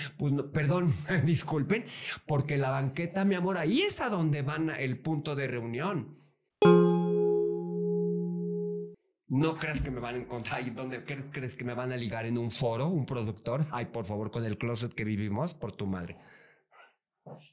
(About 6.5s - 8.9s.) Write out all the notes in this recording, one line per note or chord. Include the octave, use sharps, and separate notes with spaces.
F3 G#4